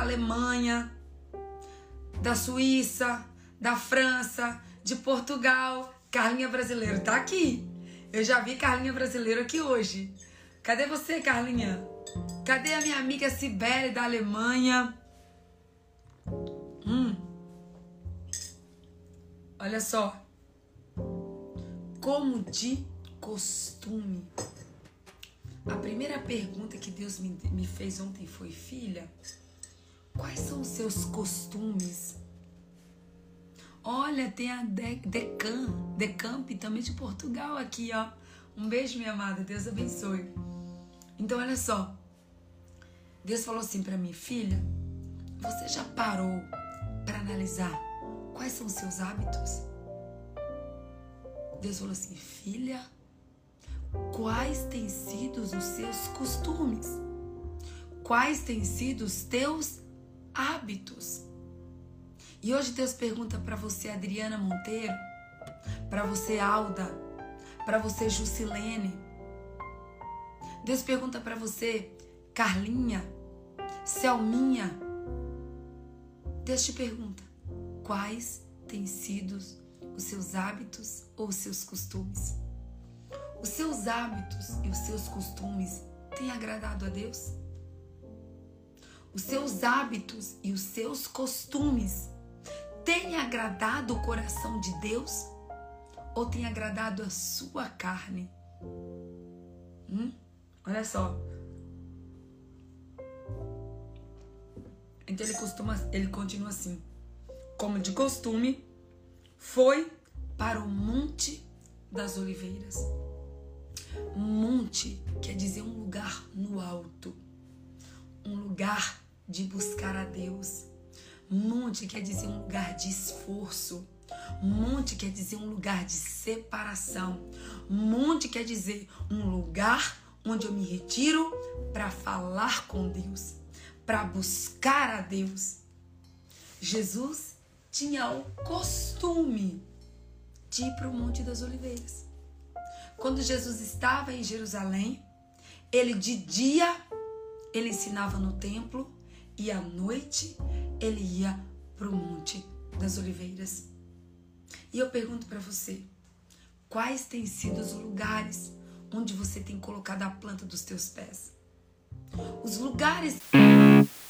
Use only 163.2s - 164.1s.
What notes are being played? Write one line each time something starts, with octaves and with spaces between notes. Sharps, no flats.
C#3 G#3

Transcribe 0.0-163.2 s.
Alemanha, da Suíça, da França, de Portugal? Carlinha brasileira tá aqui. Eu já vi Carlinha brasileira aqui hoje. Cadê você, Carlinha? Cadê a minha amiga Sibeli da Alemanha? Hum. Olha só. Como de costume. A primeira pergunta que Deus me, me fez ontem foi: Filha, quais são os seus costumes? Olha, tem a Decan, Decamp também de Portugal aqui, ó. Um beijo, minha amada. Deus abençoe. Então, olha só. Deus falou assim para mim, filha, você já parou para analisar quais são os seus hábitos? Deus falou assim, filha, quais têm sido os seus costumes? Quais têm sido os teus hábitos? E hoje Deus pergunta para você, Adriana Monteiro, para você, Alda, para você, Jusilene. Deus pergunta para você, Carlinha, Selminha. Deus te pergunta: quais têm sido os seus hábitos ou os seus costumes? Os seus hábitos e os seus costumes têm agradado a Deus? Os seus hábitos e os seus costumes tem agradado o coração de Deus ou tem agradado a sua carne? Hum? Olha só. Então ele costuma, ele continua assim: como de costume, foi para o Monte das Oliveiras. Monte quer dizer um lugar no alto, um lugar de buscar a Deus Monte quer dizer um lugar de esforço. Monte quer dizer um lugar de separação. Monte quer dizer um lugar onde eu me retiro para falar com Deus, para buscar a Deus. Jesus tinha o costume de ir para o Monte das Oliveiras. Quando Jesus estava em Jerusalém, ele de dia ele ensinava no templo e à noite ele ia para o Monte das Oliveiras. E eu pergunto para você, quais têm sido os lugares onde você tem colocado a planta dos teus pés. Os lugares